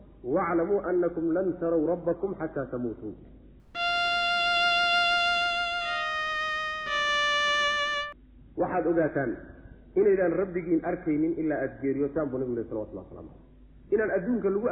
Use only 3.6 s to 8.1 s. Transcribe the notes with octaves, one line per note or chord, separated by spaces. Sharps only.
F5
D#5
D5